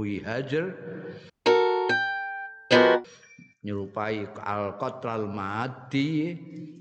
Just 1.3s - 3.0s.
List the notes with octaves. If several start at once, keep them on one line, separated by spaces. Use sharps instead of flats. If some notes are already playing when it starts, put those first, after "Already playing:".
F#4 A4 A#4
G5
F3 G#3 B3 F#4 G4 A#4